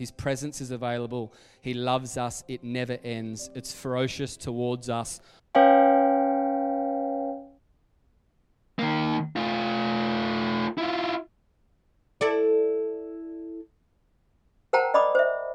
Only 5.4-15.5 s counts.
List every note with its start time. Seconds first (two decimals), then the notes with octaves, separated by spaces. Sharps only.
5.55 C#4 B4 C#5 F5 G5 G#5
8.79 D#3 A#3
9.36 A3 F4
10.78 E4 F4
12.21 E4 A4 D5
14.73 A#4 C5 F#5 G5 A5 A#5
14.94 D5 D#5 B5 D6 D#6
15.15 C5 E5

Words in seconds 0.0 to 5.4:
His presence is available. He loves us. It never ends. It's ferocious towards us